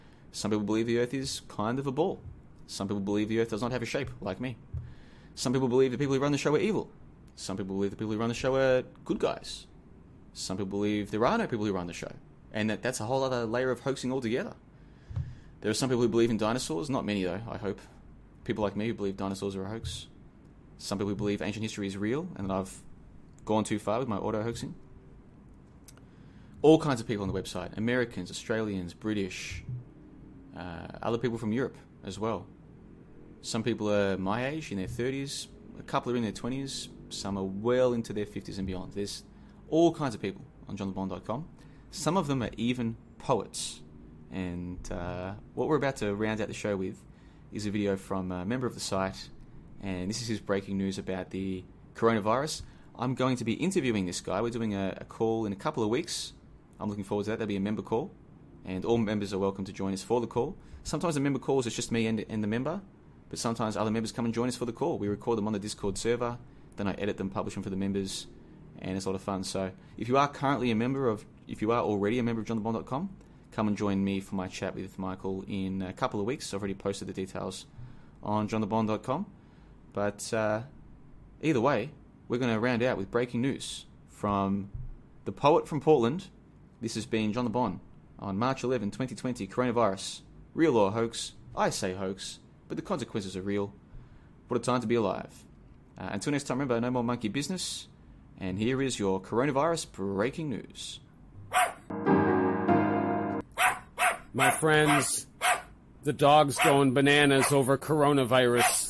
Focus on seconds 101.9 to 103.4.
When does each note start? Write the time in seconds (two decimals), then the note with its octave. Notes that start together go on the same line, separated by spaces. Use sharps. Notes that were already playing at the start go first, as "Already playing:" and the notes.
Already playing: G#1 F#2 D#3
102.06 G#1 F#2 D#3 G4
102.27 F#4
102.68 G#1 F#2 D#3 F4